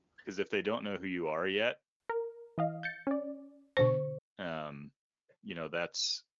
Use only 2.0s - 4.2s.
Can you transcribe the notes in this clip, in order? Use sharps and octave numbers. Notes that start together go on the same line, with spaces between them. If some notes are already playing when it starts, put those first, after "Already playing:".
A#4
E3 D#5 F5
G6 A6 C#7
C#4 D5
B2 D3 C5 C#6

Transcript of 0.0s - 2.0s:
Because if they don't know who you are yet,